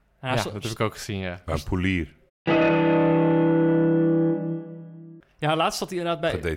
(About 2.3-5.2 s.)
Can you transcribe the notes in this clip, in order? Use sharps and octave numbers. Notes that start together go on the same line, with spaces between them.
E3 G3 D4 D#5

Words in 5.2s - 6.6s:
ja, laatst zat hij inderdaad bij...